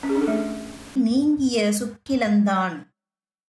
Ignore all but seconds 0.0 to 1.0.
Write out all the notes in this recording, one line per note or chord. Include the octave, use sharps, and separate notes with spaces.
C#4
G#4
D4
A4
A3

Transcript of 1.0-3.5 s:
நீங்கிய சுக்கிலந்தான்.